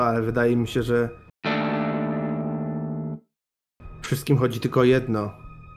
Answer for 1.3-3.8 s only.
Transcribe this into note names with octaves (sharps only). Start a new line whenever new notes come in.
D#2 A3 D4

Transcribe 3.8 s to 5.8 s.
wszystkim chodzi tylko o jedno.